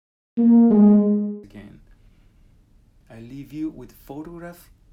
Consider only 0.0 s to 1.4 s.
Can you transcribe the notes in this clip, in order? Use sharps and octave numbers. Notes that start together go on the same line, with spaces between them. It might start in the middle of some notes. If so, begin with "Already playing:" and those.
A#3
G#3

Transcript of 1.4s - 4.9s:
again. I leave you with photographs